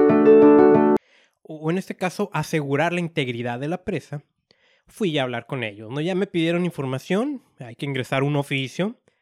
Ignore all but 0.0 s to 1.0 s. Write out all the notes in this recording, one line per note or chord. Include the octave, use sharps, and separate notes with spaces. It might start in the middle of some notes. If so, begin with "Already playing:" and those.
Already playing: D4 F#4 A4
A3
A4
D4
F#4
A3